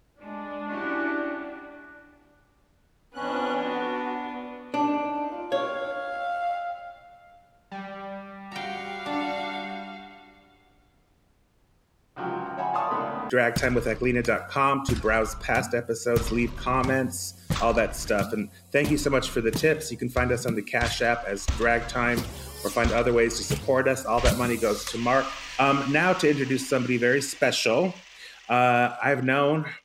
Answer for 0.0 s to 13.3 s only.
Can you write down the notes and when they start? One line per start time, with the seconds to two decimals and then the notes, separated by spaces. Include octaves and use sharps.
0.21 G#3 D4
0.69 C#4 E4 F#4 G4
3.14 F2 B3 C#4 D4 F#6
3.62 F#4
4.74 D4 D#4
5.32 F4
5.52 C#5 F5
7.72 G3
8.52 F#4 F5 G5 A#5
9.06 D4
12.16 C#2 F3 F#3 G5
12.57 C#5 E5 F#5 G#5 B5
12.74 D5 F5 A5 C6 C#6 D#6
12.91 C#2 D#3 A3 B3 B5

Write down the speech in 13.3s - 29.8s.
dragtimewithheklina.com to browse past episodes, leave comments, all that stuff. And thank you so much for the tips. You can find us on the Cash App as Drag Time or find other ways to support us. All that money goes to Mark. Um, now to introduce somebody very special. Uh, I've known